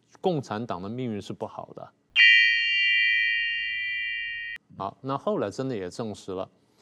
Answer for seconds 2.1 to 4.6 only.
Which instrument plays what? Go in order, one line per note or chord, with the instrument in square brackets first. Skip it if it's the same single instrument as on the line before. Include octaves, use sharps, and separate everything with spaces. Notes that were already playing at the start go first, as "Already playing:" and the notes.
[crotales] A#6 B6 D7 D#7 F7 G7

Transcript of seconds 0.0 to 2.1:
共产党的命运是不好的。